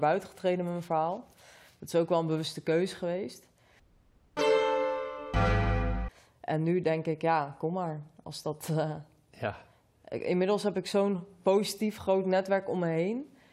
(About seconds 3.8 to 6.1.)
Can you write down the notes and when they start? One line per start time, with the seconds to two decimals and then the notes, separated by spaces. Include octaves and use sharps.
4.37 D4 A4 C5
5.34 G#1 E2 F#3